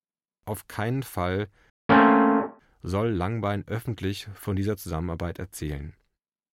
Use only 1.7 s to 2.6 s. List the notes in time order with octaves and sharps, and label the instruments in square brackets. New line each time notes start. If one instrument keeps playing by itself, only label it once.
[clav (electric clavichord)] A3 A#3 C4 C#4